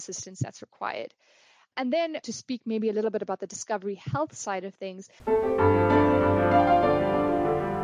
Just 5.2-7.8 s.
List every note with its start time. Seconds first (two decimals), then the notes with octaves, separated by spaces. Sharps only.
5.27 A3 A4
5.43 C4 G4
5.58 G2 A4
5.74 F3
5.90 A3 D4 D5
6.05 C4
6.21 G2
6.36 F3
6.51 D4 F5
6.60 G5
6.67 F4 F5
6.83 D3 D4 D5
6.98 G3
7.14 D4
7.29 F4
7.45 D3
7.60 G3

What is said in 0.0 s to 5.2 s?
assistance that's required. And then to speak maybe a little bit about the discovery health side of things,